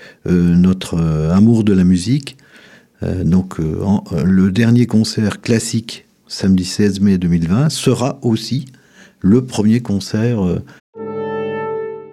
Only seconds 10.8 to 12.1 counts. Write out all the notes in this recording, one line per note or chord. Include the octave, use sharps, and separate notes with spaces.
D2 G#2 C#3 G3 G4 A4